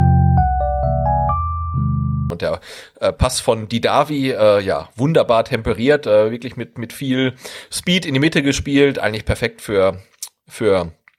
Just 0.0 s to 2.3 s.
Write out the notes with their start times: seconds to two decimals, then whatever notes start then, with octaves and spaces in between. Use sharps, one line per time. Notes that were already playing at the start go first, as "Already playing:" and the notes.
Already playing: E2 C3 F3 G5
0.37 C2 F#5
0.60 D5
0.83 C3 E3 A3 E5
1.06 G#5
1.29 E2 D6
1.74 C3 D#3 G#3